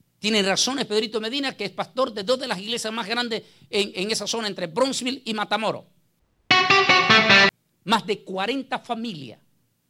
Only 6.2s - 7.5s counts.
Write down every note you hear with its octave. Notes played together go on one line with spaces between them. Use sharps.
F#4
G4
F#4
A3
G3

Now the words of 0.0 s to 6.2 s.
tiene razones Pedrito Medina, que es pastor de dos de las iglesias más grandes en, esa zona, entre Bronzeville y Matamoros.